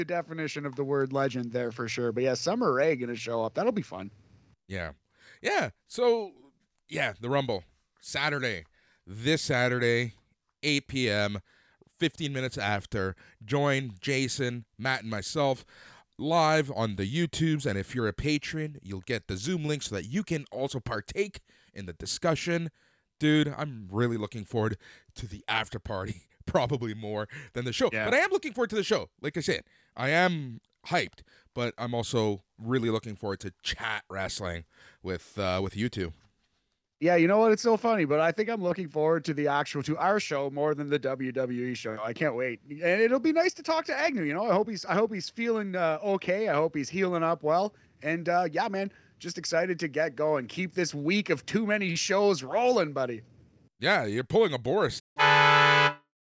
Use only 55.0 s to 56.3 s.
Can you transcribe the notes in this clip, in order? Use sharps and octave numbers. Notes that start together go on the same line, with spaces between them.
D3 G#4 A4 B4